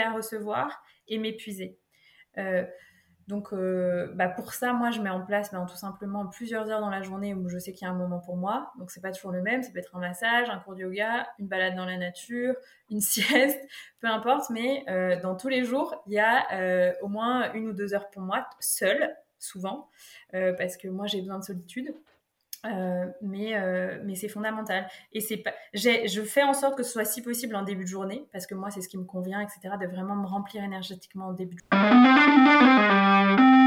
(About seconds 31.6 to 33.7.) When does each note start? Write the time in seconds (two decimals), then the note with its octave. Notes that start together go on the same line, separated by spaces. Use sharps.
31.73 G3
31.83 G#3
31.91 B3
32.04 C4
32.16 D4
32.28 D4
32.36 C4
32.45 D4
32.60 B3
32.65 C4
32.77 G#3
32.89 G3
33.38 C4